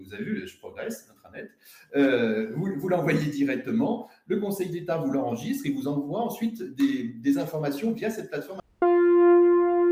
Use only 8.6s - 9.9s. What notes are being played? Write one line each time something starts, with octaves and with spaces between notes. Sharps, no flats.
F4